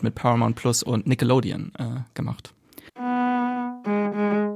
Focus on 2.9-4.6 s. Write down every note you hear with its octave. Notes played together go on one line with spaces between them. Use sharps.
B3
G#3
G#3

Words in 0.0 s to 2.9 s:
mit Paramount Plus und Nickelodeon äh, gemacht.